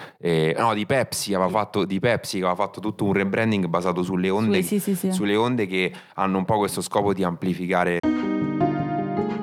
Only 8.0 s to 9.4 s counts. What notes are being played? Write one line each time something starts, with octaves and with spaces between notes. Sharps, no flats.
B3 D#4
G3
D3
D3 F4
D3
G3
A3 G#4